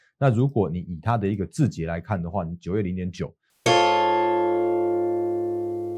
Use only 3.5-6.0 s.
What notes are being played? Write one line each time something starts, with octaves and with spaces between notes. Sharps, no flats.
G#2 F4 A4 C#5